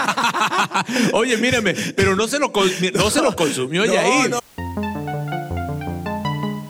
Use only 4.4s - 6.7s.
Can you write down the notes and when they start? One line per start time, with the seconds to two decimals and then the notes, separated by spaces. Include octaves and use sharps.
4.58 F2 A#5
4.77 G#3
4.83 A5
4.95 D3
5.07 F#5
5.13 D3
5.28 F5
5.32 F3 F#5
5.50 F2
5.57 F5
5.69 D3
5.81 G5
5.87 F2
6.06 G#3 A5
6.25 D3 B5
6.43 G#3 B5